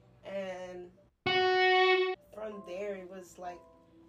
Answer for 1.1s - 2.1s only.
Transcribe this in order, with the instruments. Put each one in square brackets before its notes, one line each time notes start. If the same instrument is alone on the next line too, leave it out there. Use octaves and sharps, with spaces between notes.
[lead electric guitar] F#4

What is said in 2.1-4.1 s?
from there, it was like